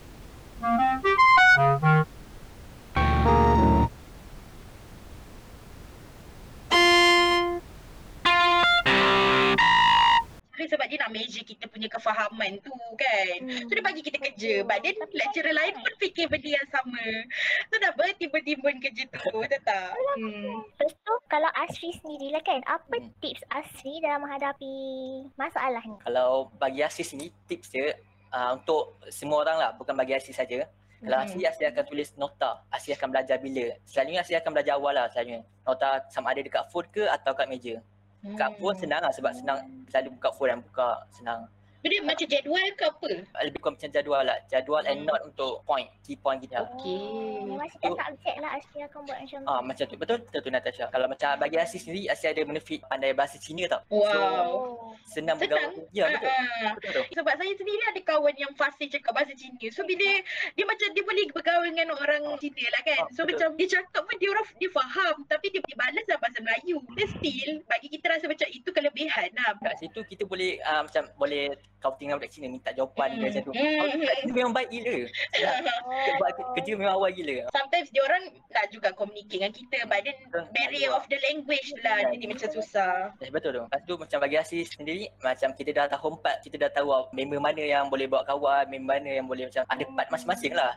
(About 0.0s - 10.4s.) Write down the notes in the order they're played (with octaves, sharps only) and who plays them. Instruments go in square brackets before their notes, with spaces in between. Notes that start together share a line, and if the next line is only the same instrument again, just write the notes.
[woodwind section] A#3
C4
G4
C6
F#5
C#3
D#3
[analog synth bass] D2 [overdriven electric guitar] A#2 E3 [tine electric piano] G5 C#6
[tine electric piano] A#3 G#4 [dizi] A#5
[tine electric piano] F#2 A2
[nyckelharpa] F4 C6
[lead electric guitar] F4
F5
C3 G3
A#5 B5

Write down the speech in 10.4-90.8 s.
sebab dia nak measure kita punya kefahaman tu kan. Hmm. So dia bagi kita kerja. But then Tapi lecturer kan- lain pun fikir benda yang sama. So dah bertimbun-timbun kerja tu. Betul tak? Hmm. Lepas tu kalau Asri sendiri lah kan, apa Hmm. tips Asri dalam menghadapi masalah ni? Kalau bagi Asis ni tips dia uh, untuk semua orang lah bukan bagi Asis saja. Kalau Hmm. Asis, Asis akan tulis nota. Asis akan belajar bila. Selalunya Asis akan belajar awal lah selalunya. Nota sama ada dekat phone ke atau kat meja. Kat phone senang lah sebab senang selalu buka phone dan buka senang. Dia macam jadual ke apa? Lebih kurang macam jadual lah. Jadual and note untuk point, key point kita. Okey. Oh, Masih kat subjek lah Asri akan buat macam tu. Ah macam tu. Betul? Betul tu Natasha. Kalau macam bagi Asis sendiri, Asis ada benefit pandai bahasa Cina tau. Wow. Oh. Senang Senang? bergaul. Ya betul. Ah, Betul tu. Sebab saya sendiri ada kawan yang fasih cakap bahasa Cina. So bila dia macam dia boleh bergaul dengan orang Cina lah kan. Ah, So betul. macam dia cakap pun dia orang dia faham tapi dia, dia balas lah bahasa Melayu. Dia still bagi kita rasa macam itu kelebihan lah. Kat situ kita boleh uh, macam boleh kau tinggal budak Cina minta jawapan Hmm. dia macam tu. Hmm. Oh, Cina memang baik gila. Buat ke- kerja memang awal gila. Sometimes dia orang nak juga communicate dengan kita but then barrier of the language lah jadi macam susah. Eh, betul tu. Lepas tu macam bagi Asis sendiri, macam kita dah tahun 4, kita dah tahu ah, member mana yang boleh buat kawan, member mana yang boleh macam ada part masing-masing lah.